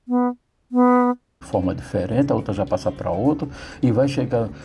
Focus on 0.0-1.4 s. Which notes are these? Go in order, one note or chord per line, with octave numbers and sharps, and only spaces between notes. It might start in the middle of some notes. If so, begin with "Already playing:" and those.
B3
B3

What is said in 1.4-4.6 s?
forma diferente, a outra já passa para outra, e vai chegar